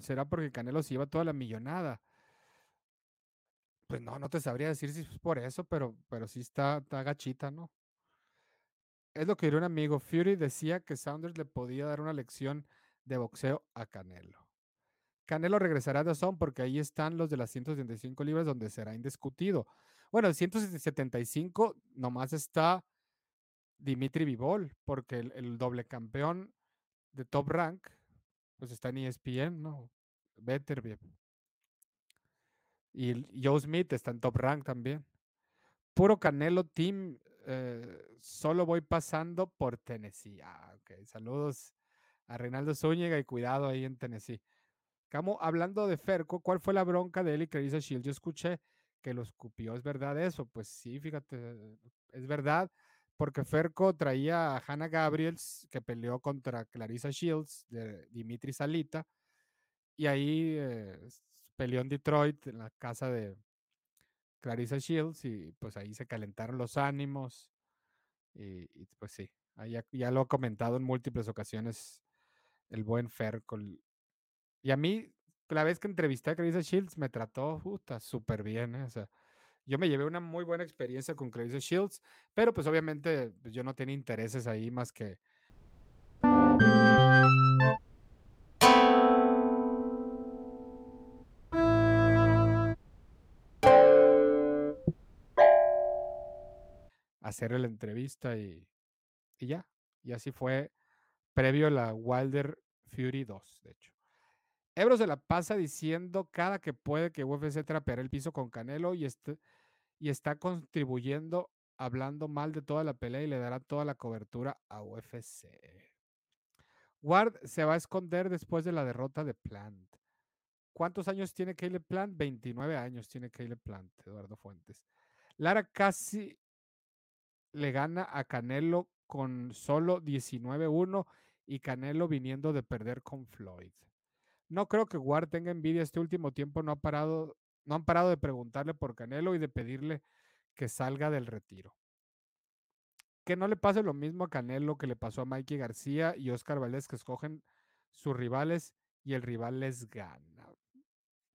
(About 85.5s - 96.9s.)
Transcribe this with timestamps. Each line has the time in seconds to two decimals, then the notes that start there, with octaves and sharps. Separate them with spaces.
86.24 D#2 G#2 B3 D4
86.59 A#2 G#3 A3 C4 G4 G6
86.98 C3
87.23 E6
87.60 A3 C5 A5
88.61 A3 B3 C4 E4
91.54 A1 E4
93.63 D3 C4 C5 G5
95.37 F#4 D5 E5 F5 G5 G#5